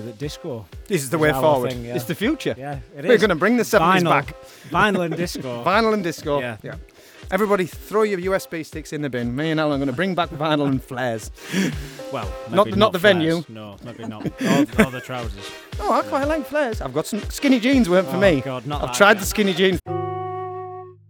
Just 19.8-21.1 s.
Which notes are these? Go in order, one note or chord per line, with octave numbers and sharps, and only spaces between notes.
G#2 D#3 F4 F#4 F#5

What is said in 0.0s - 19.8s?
that disco. This is the is way forward. thing, yeah. It's the future. Yeah, it is. We're going to bring the 70s Vinyl. back. Vinyl and disco. Vinyl and disco. Yeah. yeah. Everybody, throw your USB sticks in the bin. Me and Alan are going to bring back vinyl and flares. Well, Not- maybe not the flares. venue. No, maybe not. Or, or the trousers. Oh, I quite like flares. I've got some skinny jeans. weren't for Oh, me. God, not I've tried again. the skinny jeans